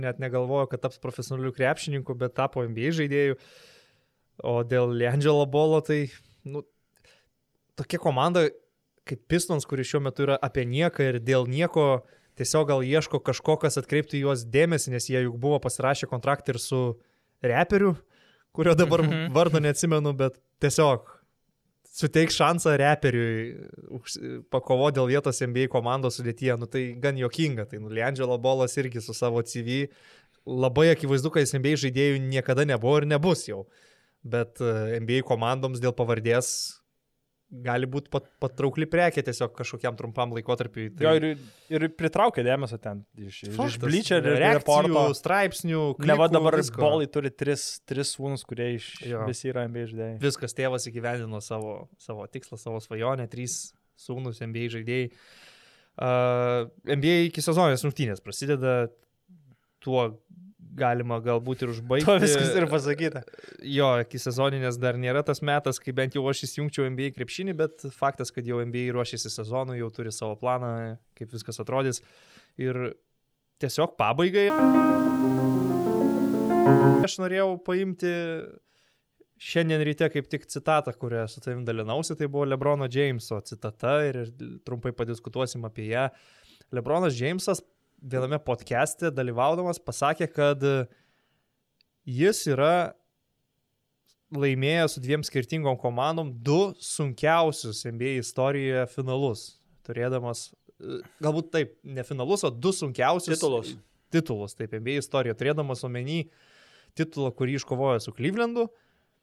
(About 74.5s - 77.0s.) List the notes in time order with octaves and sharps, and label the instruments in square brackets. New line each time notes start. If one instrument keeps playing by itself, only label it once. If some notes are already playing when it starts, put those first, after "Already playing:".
Already playing: [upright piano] D#4
C4
D#4
C4
D#4
C3
C4
F#3
F4
A3
C#4
C#4
A3
F4
C#3
C#3